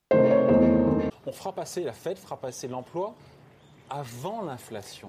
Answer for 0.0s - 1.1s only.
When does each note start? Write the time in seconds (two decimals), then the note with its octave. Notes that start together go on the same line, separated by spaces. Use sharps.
0.11 C3 D#3 A3 C5
0.31 C#5
0.49 E2 D#3 A3 D#4 C5
0.87 D#3 A3 C4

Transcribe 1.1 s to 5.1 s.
On fera passer la Fed fera passer l'emploi avant l'inflation.